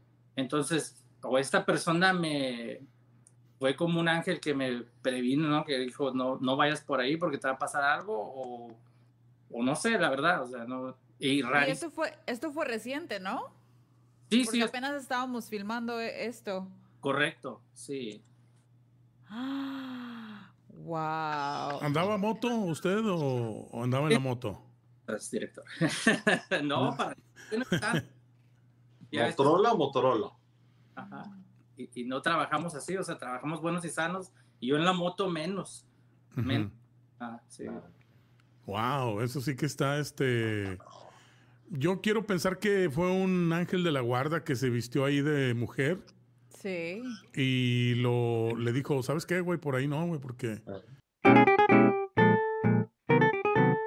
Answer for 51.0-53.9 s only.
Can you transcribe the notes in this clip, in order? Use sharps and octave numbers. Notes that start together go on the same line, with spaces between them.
B2 G#3 C#4 E4 G4
G#4
G4
G#4
B2 G#3 C#4 E4 G4
A#2 F3 G#3 A4
A#2 F3 G#3
C3 D#3 F#3 B3 A#4
A4
G4
G#4
C3 D#3 F#3 B3 A4